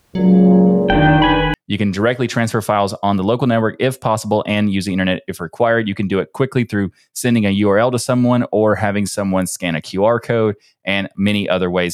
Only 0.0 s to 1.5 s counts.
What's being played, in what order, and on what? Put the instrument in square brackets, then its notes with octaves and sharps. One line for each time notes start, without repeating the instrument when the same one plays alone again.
[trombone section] C#2 A#2 [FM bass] F#3
[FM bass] F1 [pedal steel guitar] D#3 D4 G5
[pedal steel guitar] B4 G#5 B5